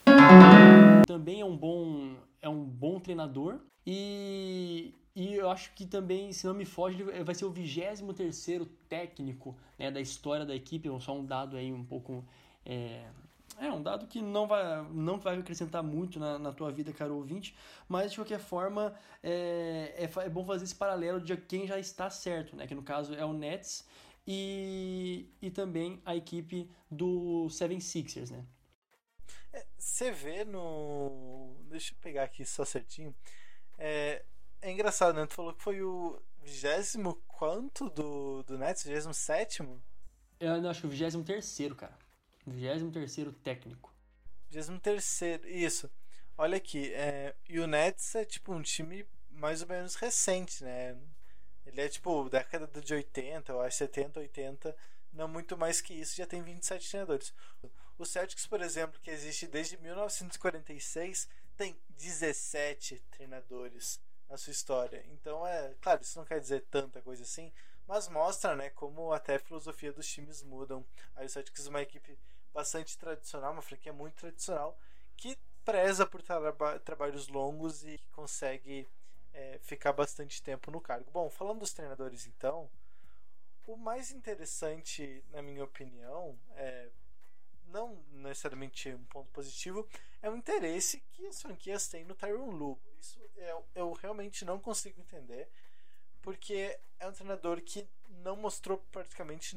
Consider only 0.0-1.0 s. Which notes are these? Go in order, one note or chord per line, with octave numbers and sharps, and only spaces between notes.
C#4
D3
F#3
E3
G#3